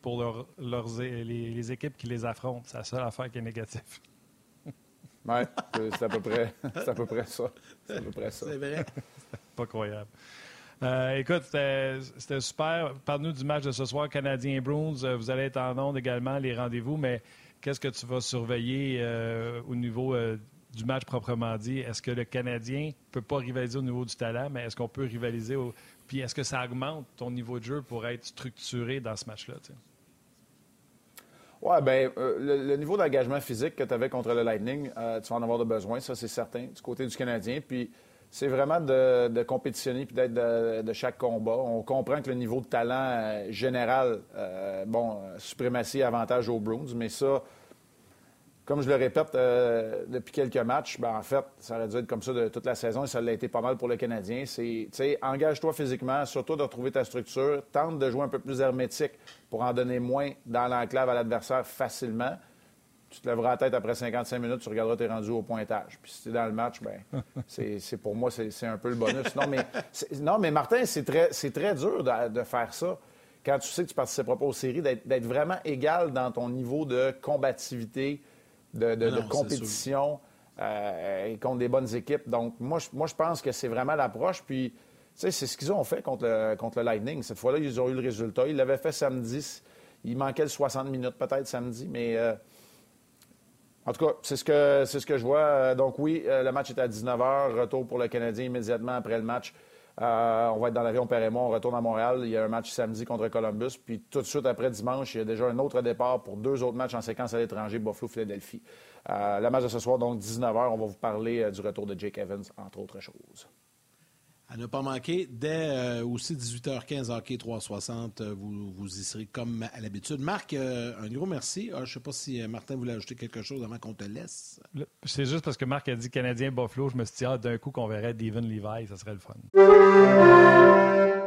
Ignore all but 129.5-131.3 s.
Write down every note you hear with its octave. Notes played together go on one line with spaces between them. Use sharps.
G3 G4
G#4
G3 G4
C3
C3 F4
G3
G3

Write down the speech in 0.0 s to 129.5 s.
pour leurs, les, équipes qui les affrontent. C'est la seule affaire qui est négative. Oui, c'est à, peu près, à peu près ça. C'est à peu près ça. C'est vrai. pas croyable. Euh, écoute, c'était super. Parle-nous du match de ce soir, Canadien-Bruins. Euh, vous allez être en onde également, les rendez-vous, mais qu'est-ce que tu vas surveiller euh, au niveau du match proprement dit? Est-ce que le Canadien ne peut pas rivaliser au niveau du talent, mais est-ce qu'on peut rivaliser au, puis est-ce que ça augmente ton niveau de jeu pour être structuré dans ce match-là? Oui, bien, euh, le, niveau d'engagement physique que tu avais contre le Lightning, euh, tu vas en avoir de besoin, ça c'est certain, du côté du Canadien. Puis c'est vraiment de, compétitionner puis d'être de, chaque combat. On comprend que le niveau de talent euh, général, bon, suprématie, avantage aux Bruins, mais ça, comme je le répète euh, depuis quelques matchs, ben, en fait, ça aurait dû être comme ça de toute la saison et ça l'a été pas mal pour le Canadien. C'est, engage-toi physiquement, surtout de retrouver ta structure, tente de jouer un peu plus hermétique pour en donner moins dans l'enclave à l'adversaire facilement. Tu te lèveras la tête après 55 minutes, tu regarderas tes rendus au pointage. Puis si tu es dans le match, ben, c'est, pour moi, c'est, un peu le bonus. Non, mais, non, mais Martin, c'est très, très dur de, faire ça quand tu sais que tu participeras pas aux séries, d'être, d'être vraiment égal dans ton niveau de combativité, de, compétition euh, contre des bonnes équipes. Donc, moi, je, moi, je pense que c'est vraiment l'approche. Puis, c'est ce qu'ils ont fait contre le, contre le Lightning. Cette fois-là, ils ont eu le résultat. Ils l'avaient fait samedi. Il manquait le 60 minutes peut-être samedi, mais euh, en tout cas, c'est ce que c'est ce que je vois. Donc oui, euh, le match est à 19h. Retour pour le Canadien immédiatement après le match. Euh, on va être dans l'avion Père on retourne à Montréal. Il y a un match samedi contre Columbus. Puis tout de suite après dimanche, il y a déjà un autre départ pour deux autres matchs en séquence à l'étranger, Buffalo-Philadelphie. Euh, la match de ce soir, donc 19h, on va vous parler euh, du retour de Jake Evans, entre autres choses. À ne pas manquer, dès euh, aussi 18h15, hockey 360, euh, vous, vous y serez comme à l'habitude. Marc, euh, un gros merci. Ah, je ne sais pas si Martin voulait ajouter quelque chose avant qu'on te laisse. C'est juste parce que Marc a dit Canadien Buffalo, je me suis dit, ah, d'un coup qu'on verrait Devin Levi, ça serait le fun.